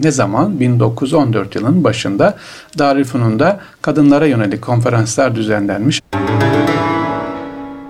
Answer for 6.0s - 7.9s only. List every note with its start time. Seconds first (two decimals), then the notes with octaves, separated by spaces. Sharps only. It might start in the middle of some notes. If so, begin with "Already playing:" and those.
6.13 G2 C#4
6.27 A2 D4
6.41 C#3 E4
6.53 D3 D4
6.67 E3 D4
6.82 C#4
6.95 A#3
7.08 C#4
7.22 C#4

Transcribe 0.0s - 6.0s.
Ne zaman? 1914 yılının başında Darülfünun'da kadınlara yönelik konferanslar düzenlenmiş.